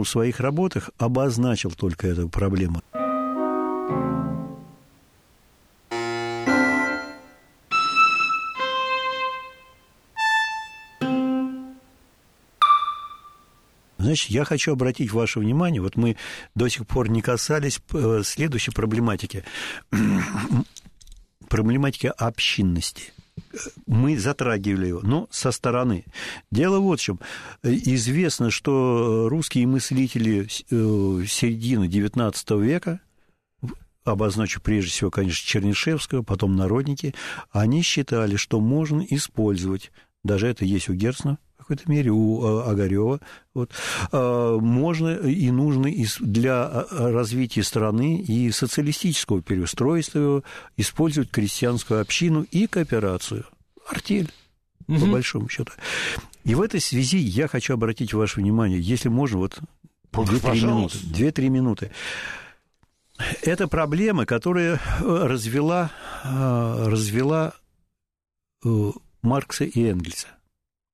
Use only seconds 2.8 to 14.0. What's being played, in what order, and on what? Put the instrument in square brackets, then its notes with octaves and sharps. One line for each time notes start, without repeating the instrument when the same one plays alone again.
[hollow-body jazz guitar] B3 C4 [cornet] D#5
[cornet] D#4 [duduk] F#4
[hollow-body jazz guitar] E2 C#3 A3 [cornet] C4
[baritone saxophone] A#2
[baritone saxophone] D2 [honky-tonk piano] C4 D4 [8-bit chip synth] F6 B6
[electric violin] E6
C5
[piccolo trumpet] A5
[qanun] C4
[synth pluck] D6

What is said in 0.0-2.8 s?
в своих работах, обозначил только эту проблему.